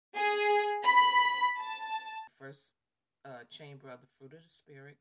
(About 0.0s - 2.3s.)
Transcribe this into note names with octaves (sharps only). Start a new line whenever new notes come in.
G#4
B5
A5